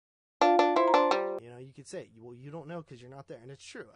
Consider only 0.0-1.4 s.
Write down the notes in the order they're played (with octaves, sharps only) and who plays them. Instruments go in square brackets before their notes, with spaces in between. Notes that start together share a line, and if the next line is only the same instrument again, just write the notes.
[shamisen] D4 [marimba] F4 F5
[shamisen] D4
[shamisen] E4 [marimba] C5 C6
[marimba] A#5
[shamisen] D4 [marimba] C5 C6
[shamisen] G3